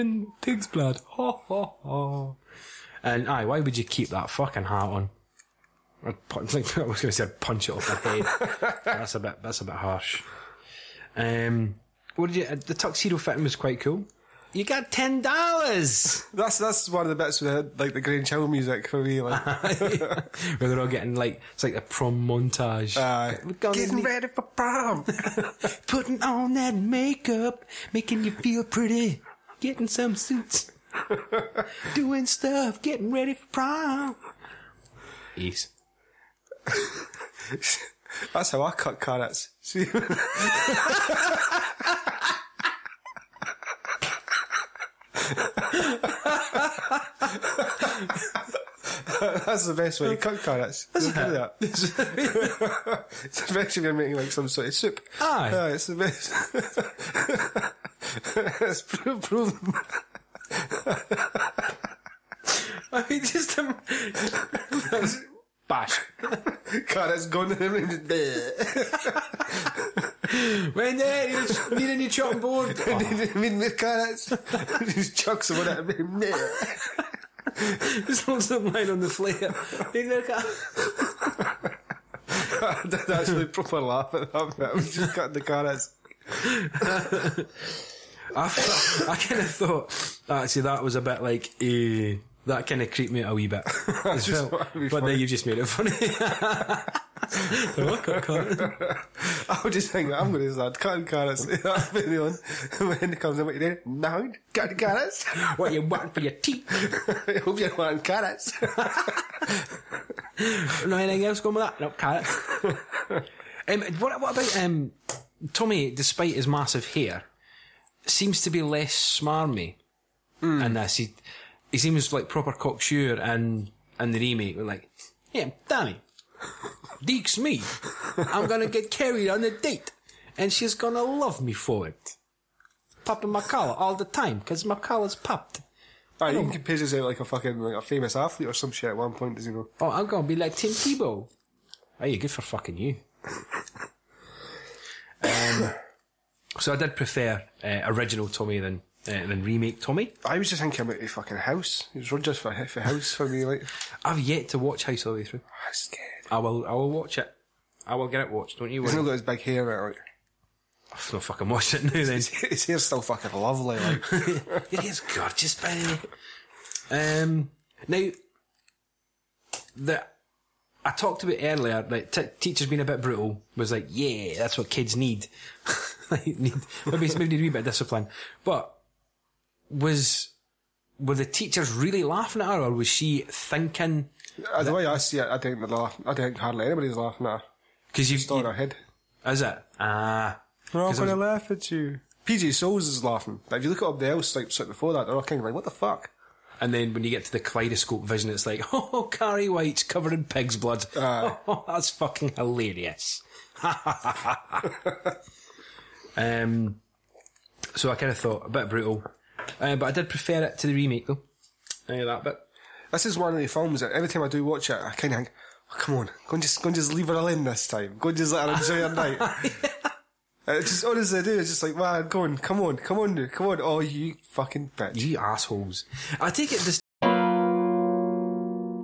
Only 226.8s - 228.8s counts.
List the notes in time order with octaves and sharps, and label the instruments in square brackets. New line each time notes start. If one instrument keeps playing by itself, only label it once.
[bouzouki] F#3 A#3 F4 B4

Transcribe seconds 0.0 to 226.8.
in pig's blood. Ho, ho, ho. And aye, why would you keep that fucking hat on? I'd punch, like, I was going to say I'd punch it off my head. that's a bit, that's a bit harsh. Um, what did you, uh, the tuxedo fitting was quite cool. You got ten dollars! That's, that's one of the bits with like the Grange Hill music for me, like, Where they're all getting like, it's like a prom montage. uh, getting ready for prom. Putting on that makeup, making you feel pretty, getting some suits, doing stuff, getting ready for prom. Ace. That's how I cut carrots. See? That's the best way to cut carrots. Look at that. it's the best if you're making like some sort of soup. Aye. Yeah, it's the best. it's proven. I mean, just um, bash. Carrots gone and everything. When there, you just need a new chopping board. I mean, the carrots. Just chucks them on it. Just holds them lying on the flare. Need a cut. I did actually proper laugh at that bit. I was just cutting the carrots. I, thought- I kind of thought, actually, that was a bit like, eh, that kind of creeped me out a wee bit. as well. thought it'd be But then you just made it funny. Cut. I was just thinking, I'm going to start cutting carrots. That's video on. When it comes in, what you doing? No, cutting carrots. what you want for your teeth? I hope you're wanting carrots. No anything else going with that? No, carrots. um, what, what about um, Tommy, despite his massive hair, seems to be less smarmy in this. He, he seems like proper cocksure and and the remake were like, yeah, Danny, Deeks me. I'm gonna get carried on a date and she's gonna love me for it. Popping my collar all the time because my collar's popped. Alright, you can compare yourself like a fucking, like a famous athlete or some shit at one point, does he know? Oh, I'm gonna be like Tim Tebow. Oh, you good for fucking you. um, so I did prefer uh, original Tommy than uh, than remake Tommy. I was just thinking about the fucking house. It was just for, for house for me, like. I've yet to watch House all the way through. I'm scared. I will. I will watch it. I will get it watched. Don't you He's not worry. got his big hair out, like. I've not fucking watched it now. Then His hair's still fucking lovely, like. it is gorgeous, baby. Um, now the I talked about earlier that t- teachers being a bit brutal was like, yeah, that's what kids need. like, need maybe maybe need a wee bit of discipline. But was were the teachers really laughing at her, or was she thinking? Uh, the way I see it, I think they're laughing. I think hardly anybody's laughing at her. Because you've in her head. is it ah. They're all going to laugh at you. PJ Soles is laughing. But if you look at up the else, like, straight before that, they're all kind of like, what the fuck? And then when you get to the kaleidoscope vision, it's like, oh, Carrie White's covered in pig's blood. Aye. Oh, that's fucking hilarious. um, so I kind of thought a bit brutal, uh, but I did prefer it to the remake though. Uh, that bit. This is one of the films that every time I do watch it, I kind of think, oh, come on, go and just, go and just leave her alone this time. Go and just let her enjoy her night. It's just, all does they do? It's just like, man, go on, come on, come on, come on. Oh, you fucking bitch. You assholes. I take it. Does